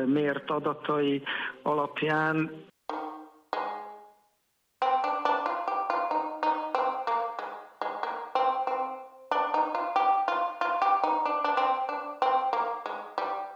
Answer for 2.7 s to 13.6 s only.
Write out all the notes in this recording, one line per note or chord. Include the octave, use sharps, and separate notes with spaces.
D#3
G#3
C4
D4
D4
F4
G4
F4
D#4
D#4
C4
A#3
G#3
G#3
A#3
C4
C4
D4
D#4
F4
G4
F4
F4
G4
D#4
D4
D4
C4
D4
C4
A#3
G#3
G3